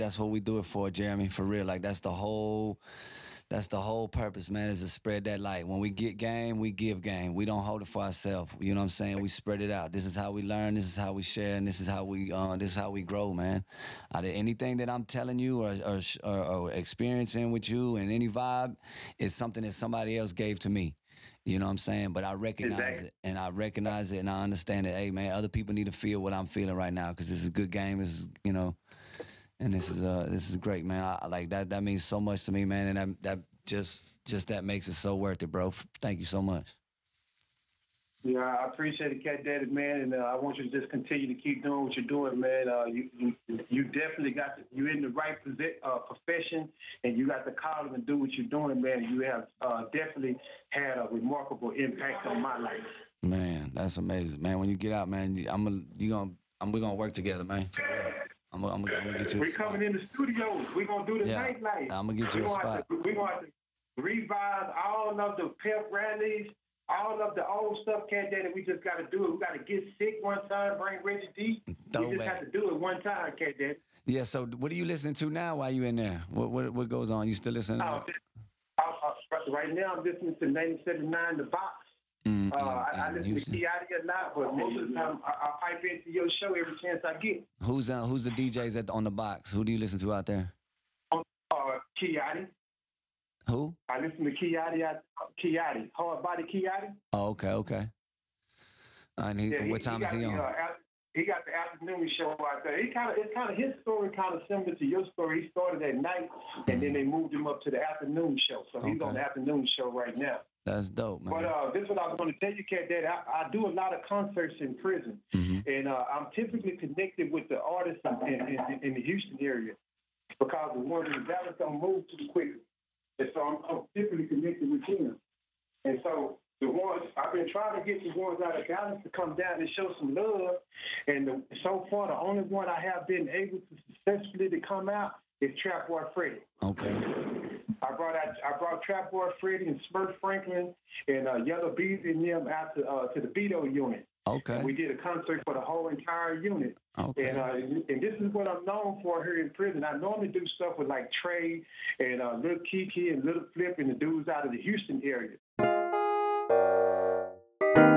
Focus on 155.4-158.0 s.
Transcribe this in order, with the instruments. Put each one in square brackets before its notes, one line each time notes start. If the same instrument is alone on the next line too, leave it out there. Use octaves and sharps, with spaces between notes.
[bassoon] G#3 [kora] F4 F5
[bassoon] G#4
[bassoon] F#2 [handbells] A#4 D5 G5
[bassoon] D#4 [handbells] G4 B6
[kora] D#3 B4 [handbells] A#3 C4 F6